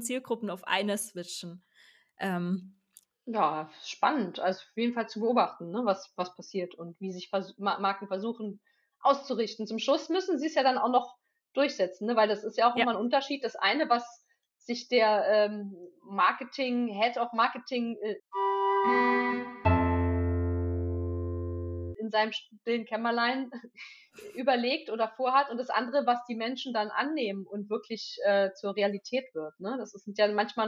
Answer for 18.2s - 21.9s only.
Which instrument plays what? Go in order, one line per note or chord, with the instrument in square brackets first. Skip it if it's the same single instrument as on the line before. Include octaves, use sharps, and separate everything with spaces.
[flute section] G4 B5 D6
[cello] B3
[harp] F2 E5 A5